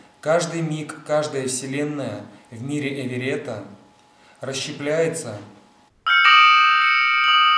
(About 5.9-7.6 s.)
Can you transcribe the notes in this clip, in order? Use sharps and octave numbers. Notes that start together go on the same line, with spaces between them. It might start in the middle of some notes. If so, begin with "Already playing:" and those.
E6 F6 G6 C#7
D6 D#6 A#6 D7 E7 F#7
C#7
D#6 F#7